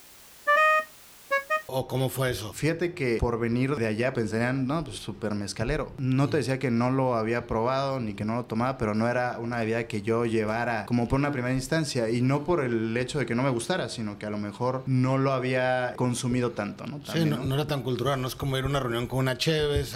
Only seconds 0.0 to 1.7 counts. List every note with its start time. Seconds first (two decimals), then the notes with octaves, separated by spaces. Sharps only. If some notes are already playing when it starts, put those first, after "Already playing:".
0.47 D5
0.56 D#5
1.31 C#5
1.50 D#5